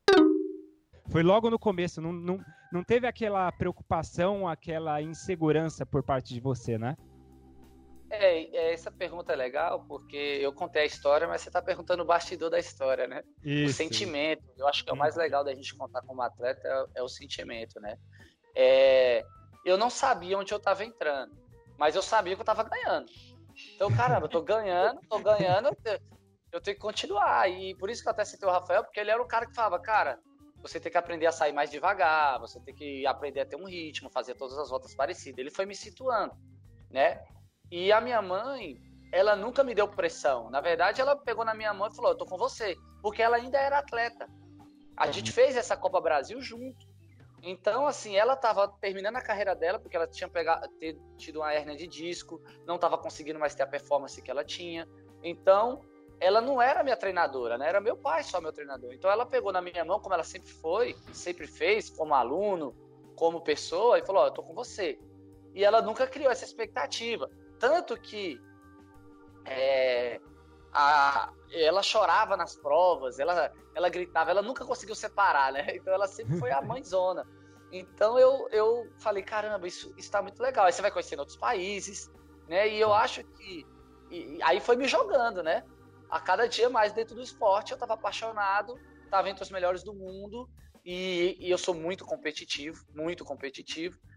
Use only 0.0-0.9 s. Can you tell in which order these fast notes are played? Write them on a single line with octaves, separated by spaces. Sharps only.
G4 F#4 D#4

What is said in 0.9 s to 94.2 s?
Foi logo no começo, não, não, não teve aquela preocupação, aquela insegurança por parte de você, né? É, é, essa pergunta é legal porque eu contei a história, mas você está perguntando o bastidor da história, né? Isso. O sentimento. Eu acho que é o mais legal da gente contar como atleta é, é o sentimento, né? É, eu não sabia onde eu estava entrando, mas eu sabia que eu estava ganhando. Então, caramba, eu tô ganhando, tô ganhando, eu tenho que continuar. E por isso que eu até citei o Rafael, porque ele era o cara que falava, cara, você tem que aprender a sair mais devagar, você tem que aprender a ter um ritmo, fazer todas as voltas parecidas. Ele foi me situando, né? E a minha mãe, ela nunca me deu pressão. Na verdade, ela pegou na minha mão e falou: Eu tô com você. Porque ela ainda era atleta. A gente fez essa Copa Brasil junto. Então, assim, ela estava terminando a carreira dela, porque ela tinha pegado, ter, tido uma hernia de disco, não estava conseguindo mais ter a performance que ela tinha. Então, ela não era minha treinadora, né? Era meu pai só meu treinador. Então, ela pegou na minha mão, como ela sempre foi, sempre fez, como aluno, como pessoa, e falou: Ó, oh, eu tô com você. E ela nunca criou essa expectativa. Tanto que é, a, ela chorava nas provas, ela, ela gritava, ela nunca conseguiu separar, né? Então ela sempre foi a mãezona. Então eu, eu falei, caramba, isso está muito legal. Aí você vai conhecendo outros países, né? E eu acho que. E, aí foi me jogando, né? A cada dia mais dentro do esporte, eu estava apaixonado, estava entre os melhores do mundo. E, e eu sou muito competitivo, muito competitivo.